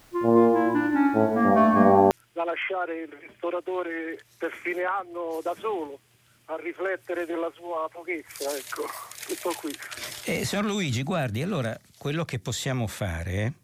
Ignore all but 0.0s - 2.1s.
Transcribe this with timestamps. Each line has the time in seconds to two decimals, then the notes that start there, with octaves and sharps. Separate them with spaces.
0.14 F4
0.24 A#2
0.34 F4
0.54 E4
0.74 D4
0.94 C#4
1.15 A2
1.34 A#3
1.44 G2
1.55 A3
1.75 G2 A#3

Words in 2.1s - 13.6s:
da, lasciare il ristoratore per fine anno da solo a riflettere della sua pochezza, ecco, tutto qui. Eh, signor Luigi, guardi, allora quello che possiamo fare